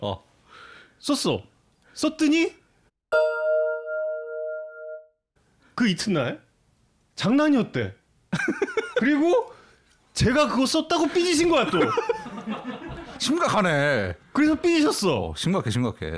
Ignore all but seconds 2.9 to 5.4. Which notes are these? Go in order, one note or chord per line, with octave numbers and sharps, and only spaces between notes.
A#4 D#5 F6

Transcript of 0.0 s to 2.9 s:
어. 썼어. 썼더니